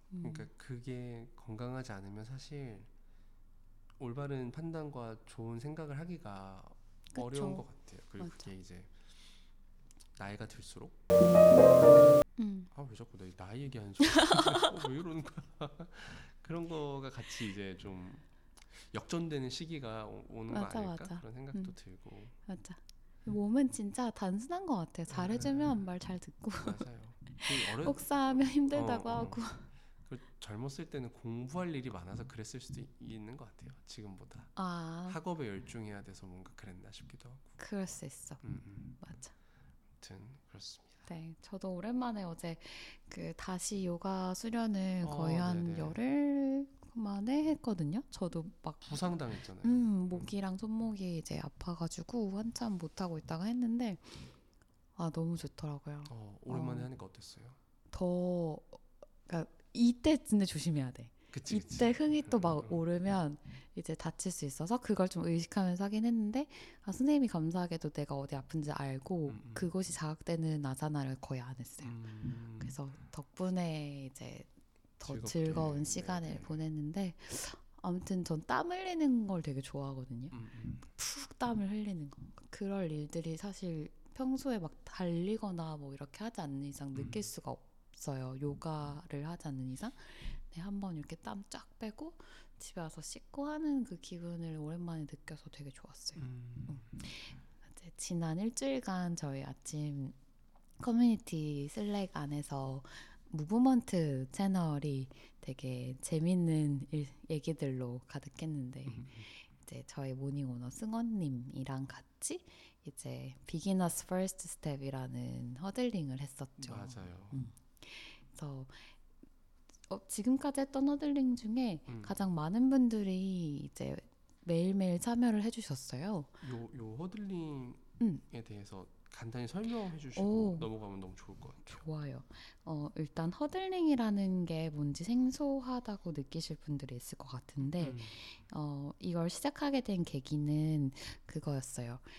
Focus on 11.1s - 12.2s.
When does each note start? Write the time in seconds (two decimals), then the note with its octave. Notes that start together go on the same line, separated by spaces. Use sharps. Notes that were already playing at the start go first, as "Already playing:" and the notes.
Already playing: F2 A#4 D5
11.20 F3
11.35 D#5
11.51 C3
11.58 C5 D#5
11.82 D3 A#4 D5